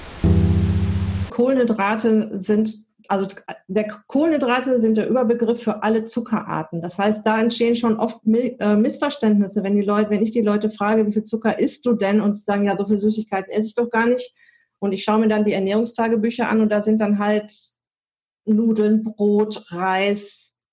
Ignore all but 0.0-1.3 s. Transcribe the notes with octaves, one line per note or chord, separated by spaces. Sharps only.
E2 G2